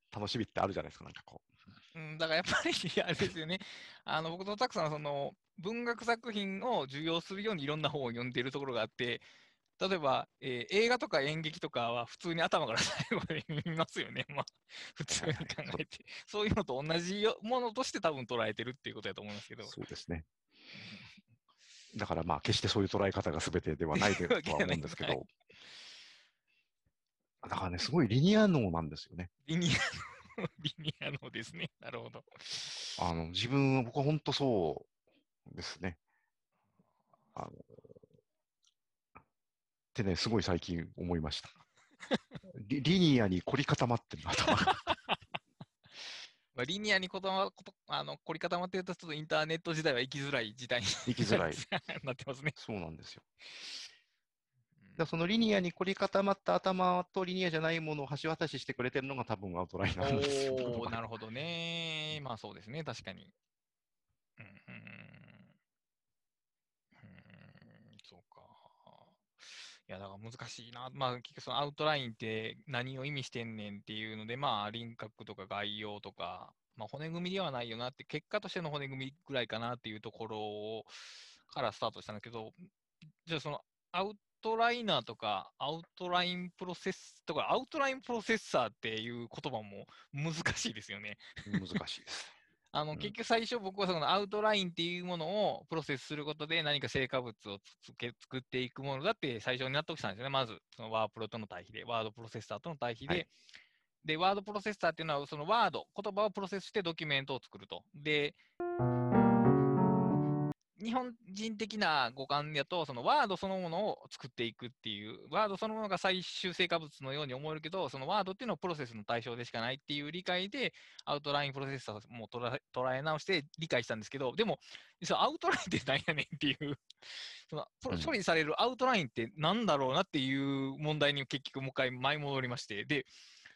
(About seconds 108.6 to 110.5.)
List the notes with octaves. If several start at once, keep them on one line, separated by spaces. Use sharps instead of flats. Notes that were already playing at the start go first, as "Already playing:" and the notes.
Already playing: F4
B2
G3 A#3
C#3 F#4
F#3 A3
D3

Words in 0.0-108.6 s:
楽しみってあるじゃないですか、なんかこうん、だからやっぱり、あれですよね、あの僕とたくさんはその文学作品を受容するようにいろんな本を読んでいるところがあって、例えば、えー映画とか演劇とかは普通に頭から最後まで見ますよね、 まあ、普通に考えて。そういうのと同じよものとして多分捉えてるっていうことだと思いますけどう。。そうですね。だからまあ、決してそういう捉え方が全てではないでとは思うんですけはいど、だからね、すごいリニア脳なんですよね。リニアの、リニアのですね。なるほど。あの、自分、僕は本当そうですね。あの、ってね、すごい最近思いました。リリニアに凝り固まってるな、頭が。まあ、リニアにこだまことあの凝り固まってると、ちょっとインターネット時代は生きづらい時代に生きづらい。なってますね。そうなんですよ。うんだそのリニアに凝り固まった頭とリニアじゃないものを橋渡ししてくれてるのが多分アウトラインなんですよ。なるほどね。まあそうですね、確かに。うん、うん、うん、そうか。いや、だから難しいな。まあ結局そのアウトラインって何を意味してんねんっていうので、まあ輪郭とか概要とか、まあ骨組みではないよなって、結果としての骨組みぐらいかなっていうところをからスタートしたんだけど、じゃあそのアウトライナーとか、アウトラインプロセスとか、アウトラインプロセッサーっていう言葉も難しいですよね。難しいです。あの、うん結局最初僕はそのアウトラインっていうものをプロセスすることで何か成果物をつけ作っていくものだって最初に納得したんですよね。まず、そのワープロとの対比で、ワードプロセッサーとの対比で。はいで、ワードプロセッサーっていうのは、そのワード、言葉をプロセスしてドキュメントを作ると。で、